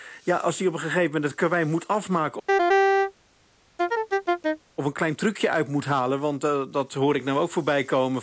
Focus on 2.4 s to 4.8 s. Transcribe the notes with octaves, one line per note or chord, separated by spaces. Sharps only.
G4
F4
G4
F4
A#4
A4
G4
F4
D#4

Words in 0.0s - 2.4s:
ja, als hij op een gegeven moment het karwei moet afmaken...